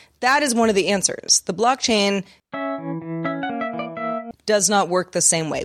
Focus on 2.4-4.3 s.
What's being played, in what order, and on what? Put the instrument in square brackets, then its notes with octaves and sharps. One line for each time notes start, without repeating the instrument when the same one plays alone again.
[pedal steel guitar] C#4 E5
E3
E3
C#4 E5
F#5
A#3
E5
E3
D5
A#3 E5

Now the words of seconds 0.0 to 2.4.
That is one of the answers. The blockchain